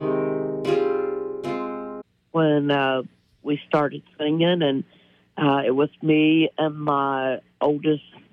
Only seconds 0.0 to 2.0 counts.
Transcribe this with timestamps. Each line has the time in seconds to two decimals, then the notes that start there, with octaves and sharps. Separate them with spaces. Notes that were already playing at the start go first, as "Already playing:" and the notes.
Already playing: C3 D#3 G#3 D#4
0.65 G3 C4 F4 G#4
1.44 G#3 C4 F4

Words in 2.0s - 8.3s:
when uh, we started singing, and uh, it was me and my oldest